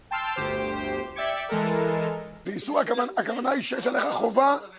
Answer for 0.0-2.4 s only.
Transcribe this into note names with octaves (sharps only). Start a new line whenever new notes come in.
G5 A5 C6 E6 F6
G1 D2 G4 C5
D5 E5 G5 D6 G#6 C#7
E3 G#3 A4 A#4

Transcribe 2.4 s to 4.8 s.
באיסור הכוונה- היא שיש עליך חובה,